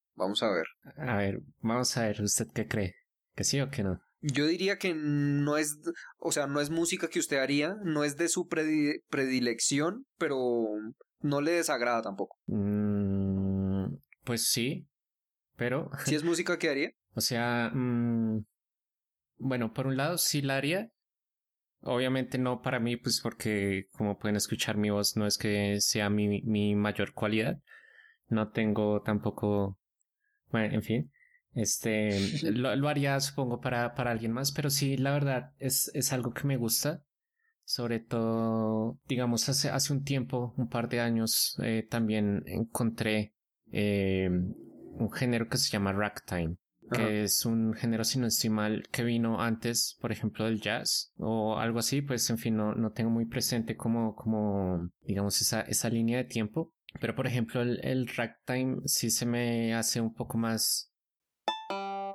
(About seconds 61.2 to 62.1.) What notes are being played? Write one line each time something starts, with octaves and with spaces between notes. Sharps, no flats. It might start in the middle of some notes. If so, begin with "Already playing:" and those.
A5
G3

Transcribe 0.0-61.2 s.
Vamos a ver. A ver, vamos a ver, ¿usted qué cree? ¿Que sí o que no? Yo diría que no es, o sea, no es música que usted haría, no es de su predilección, pero no le desagrada tampoco. Mm, pues sí, pero... ¿Sí es música que haría? O sea, mm, bueno, por un lado sí la haría, Obviamente no para mí, pues porque como pueden escuchar mi voz no es que sea mi, mi mayor cualidad. No tengo tampoco, bueno, en fin, este, lo, lo, haría supongo para, para alguien más, pero sí, la verdad es, es algo que me gusta. Sobre todo, digamos, hace, hace un tiempo, un par de años, eh, también encontré eh, un género que se llama ragtime que es un género, si no estoy mal, que vino antes, por ejemplo, del jazz o algo así, pues en fin, no, no tengo muy presente como, como, digamos, esa, esa línea de tiempo. Pero, por ejemplo, el, el ragtime sí se me hace un poco más